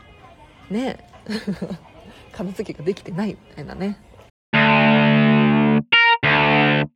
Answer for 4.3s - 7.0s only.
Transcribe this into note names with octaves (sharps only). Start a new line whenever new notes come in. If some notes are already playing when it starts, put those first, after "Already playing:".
D2
A#4
D2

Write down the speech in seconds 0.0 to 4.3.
ね片付けができてないみたいなね。